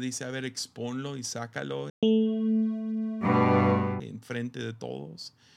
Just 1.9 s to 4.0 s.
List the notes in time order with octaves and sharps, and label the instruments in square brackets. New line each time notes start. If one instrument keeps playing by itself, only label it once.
[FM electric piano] A3
[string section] G2 B2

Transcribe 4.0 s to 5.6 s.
en frente de todos.